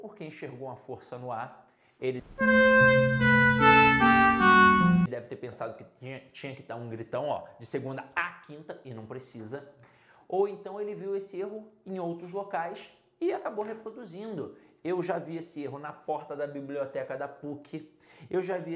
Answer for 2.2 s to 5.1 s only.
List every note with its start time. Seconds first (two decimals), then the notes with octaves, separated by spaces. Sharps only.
2.40 A3 C5
2.81 C3
3.21 A3 B4
3.61 C#4 A4
4.01 A#3 G4
4.40 G3 F#4
4.81 F3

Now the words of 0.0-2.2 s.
porque enxergou uma força no ar, ele